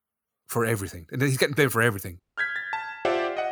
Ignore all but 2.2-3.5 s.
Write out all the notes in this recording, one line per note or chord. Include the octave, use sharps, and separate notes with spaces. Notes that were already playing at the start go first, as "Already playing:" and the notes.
F6 G6 G#6 B6
A6
A5
F4 G4 C5 D5 E5 F#5
D#5 F#5